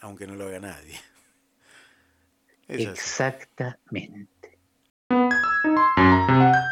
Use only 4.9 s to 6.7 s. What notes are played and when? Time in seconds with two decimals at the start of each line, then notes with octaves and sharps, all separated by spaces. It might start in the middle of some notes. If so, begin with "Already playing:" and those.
5.11 B3
5.31 G#6
5.44 E6
5.64 D#4
5.77 C6
5.97 F#2
6.11 A#5
6.28 C3
6.40 F#5
6.54 G6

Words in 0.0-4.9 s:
aunque no lo haga nadie. Es. Exactamente,